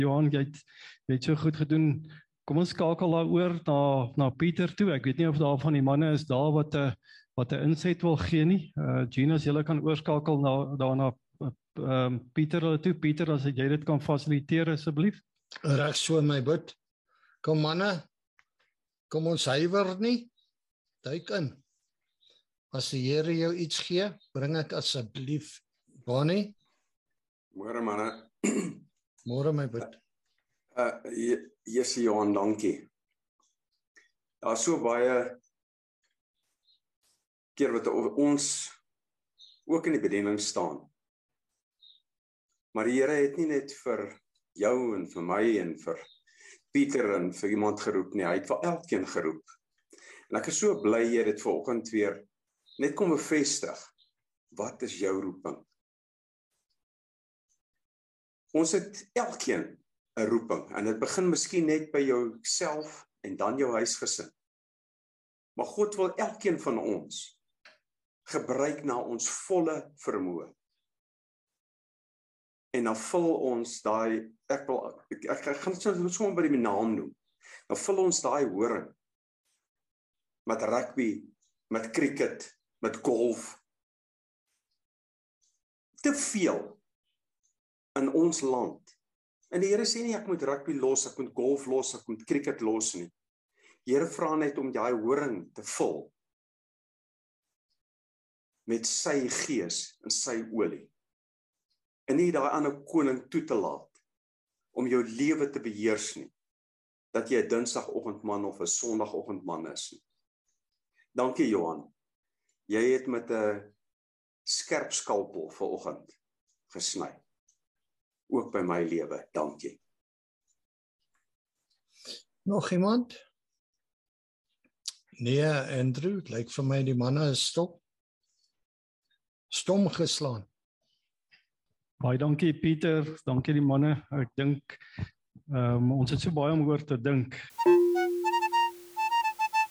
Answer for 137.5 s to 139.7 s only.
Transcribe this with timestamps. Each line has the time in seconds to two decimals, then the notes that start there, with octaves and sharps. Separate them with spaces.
137.59 A#5
137.65 F4 A5
137.95 F#5
138.24 A5
138.32 A#5
138.41 A5
138.52 A#5
138.97 A5
139.10 A#5
139.23 A5
139.39 A5
139.53 A5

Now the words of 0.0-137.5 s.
Johan, jy het jy het so goed gedoen. Kom ons skakel daaroor na na Pieter toe. Ek weet nie of daar van die manne is daar wat 'n wat 'n insig wil gee nie. Uh Genius, jy kan oorskakel na daarna ehm uh, Pieter hulle toe. Pieter, as jy dit kan fasiliteer asseblief. Reg so my bid. Kom manne, Kom ons huiwer nie. Duik in. As die Here jou iets gee, bring dit asseblief. Bonnie. Môre manne. Môre my bid. Uh Jessie Johan, dankie. Daar's so baie keer wat ons ook in die bediening staan. Maar die Here het nie net vir jou en vir my en vir Pieter en vir iemand geroep nie. Hy het vir elkeen geroep. En ek is so bly jy dit vanoggend weer net kom bevestig. Wat is jou roeping? Ons het elkeen 'n roeping en dit begin miskien net by jouself en dan jou huisgesin. Maar God wil elkeen van ons gebruik na ons volle vermoë en dan vul ons daai ek wil ek, ek, gaan dit sommer by die naam noem. Dan vul ons daai horing met rugby, met cricket, met golf. Te veel in ons land. En die Here sê nie ek moet rugby los, ek moet golf los, ek moet cricket los nie. Die Here vra net om daai horing te vul met sy gees en sy olie en nie daai ander koning toe te laat om jou lewe te beheers nie dat jy 'n dinsdagoggendman of 'n sonndagoggendman is nie. Dankie Johan. Jy het met 'n skerp skalpel vanoggend gesny. Ook by my lewe. Dankie. Nog iemand? Nee, Andrew, lyk vir my die manne is stop. Stom geslaan. Baie dankie Pieter, dankie die manne. Ek dink ehm um, ons het so baie om oor te dink.